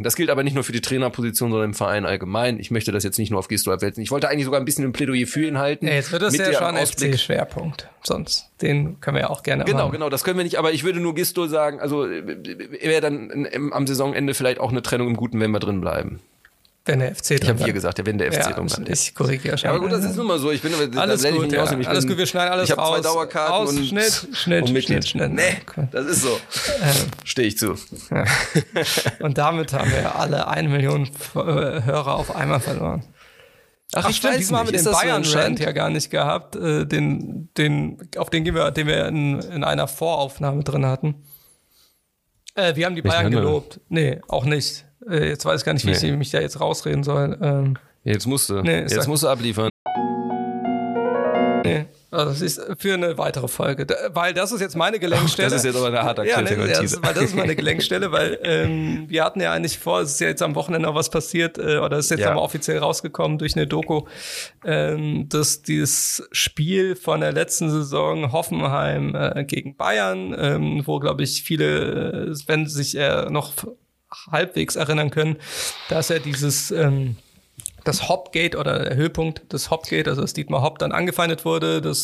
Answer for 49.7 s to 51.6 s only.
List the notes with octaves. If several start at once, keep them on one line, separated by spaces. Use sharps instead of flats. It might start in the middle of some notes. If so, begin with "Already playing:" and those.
F#5
B2 F#3 A#3 G#5
F#5
B2 F#3 A#3 F5
A#4
B4
C#5
D#5
B2 F#3 A#3 F5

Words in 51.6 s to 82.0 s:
Nee. Also das ist für eine weitere Folge, weil das ist jetzt meine Gelenkstelle. das ist jetzt aber eine harte ja, nee, das, weil das ist meine Gelenkstelle, weil ähm, wir hatten ja eigentlich vor, es ist ja jetzt am Wochenende noch was passiert, äh, oder es ist jetzt ja. einmal offiziell rausgekommen durch eine Doku, ähm, dass dieses Spiel von der letzten Saison Hoffenheim äh, gegen Bayern, ähm, wo glaube ich viele, äh, wenn sich äh, noch halbwegs erinnern können, dass er dieses ähm, das Hopgate oder der Höhepunkt des Hopgate, also dass Dietmar Hopp dann angefeindet wurde, dass